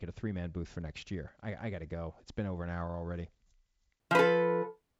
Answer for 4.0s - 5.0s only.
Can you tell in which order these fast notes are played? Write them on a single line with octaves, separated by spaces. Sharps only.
F3 B4 A4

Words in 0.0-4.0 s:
it a three-man booth for next year. I, I got to go. It's been over an hour already.